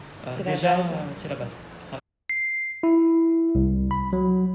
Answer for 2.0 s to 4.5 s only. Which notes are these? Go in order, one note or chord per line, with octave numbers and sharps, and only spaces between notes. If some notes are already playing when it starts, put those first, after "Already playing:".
C7
E4
C2
B5
F#3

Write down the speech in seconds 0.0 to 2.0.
euh, déjà, c'est la base.